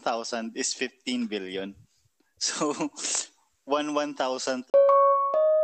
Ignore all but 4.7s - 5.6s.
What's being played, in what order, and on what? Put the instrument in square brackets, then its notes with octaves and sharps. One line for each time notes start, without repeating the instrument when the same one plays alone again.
[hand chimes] C#5
C#6
D#5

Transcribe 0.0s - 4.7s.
1,000 is 15 billion. So, 1 1,000